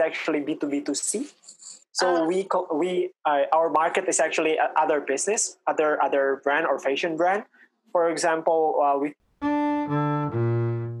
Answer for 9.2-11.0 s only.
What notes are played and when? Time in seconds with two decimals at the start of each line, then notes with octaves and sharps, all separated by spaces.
9.41 D4
9.88 D3
10.30 A#2